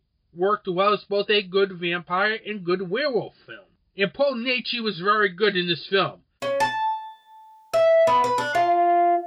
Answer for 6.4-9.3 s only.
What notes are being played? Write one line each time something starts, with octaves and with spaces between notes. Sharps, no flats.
C#4
A5
E5
B3
B4
D4
F4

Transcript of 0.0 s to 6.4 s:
worked well as both a good vampire and good werewolf film. And Paul Naschy was very good in this film.